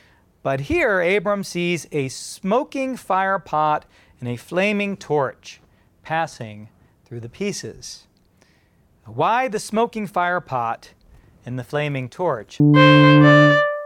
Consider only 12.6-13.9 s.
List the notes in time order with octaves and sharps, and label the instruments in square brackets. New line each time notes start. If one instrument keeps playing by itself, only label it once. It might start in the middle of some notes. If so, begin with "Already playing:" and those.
Already playing: [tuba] D3
[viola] C5
D5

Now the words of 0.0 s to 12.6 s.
But here, Abram sees a smoking fire pot and a flaming torch passing through the pieces. Why the smoking fire pot and the flaming torch?